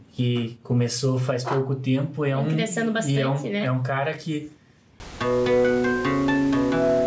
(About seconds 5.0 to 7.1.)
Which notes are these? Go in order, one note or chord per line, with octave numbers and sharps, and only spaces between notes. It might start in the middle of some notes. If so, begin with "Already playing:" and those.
B2
B3
F#5
C5
C#3
A5
B2
E3